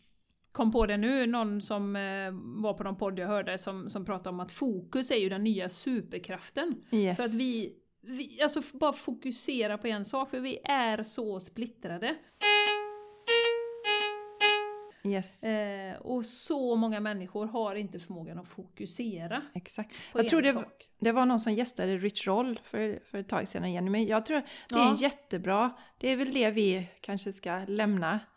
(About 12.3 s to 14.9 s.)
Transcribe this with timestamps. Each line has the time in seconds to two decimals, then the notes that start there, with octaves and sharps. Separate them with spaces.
12.42 G#4
13.28 A#4
13.85 G#4
14.41 G#4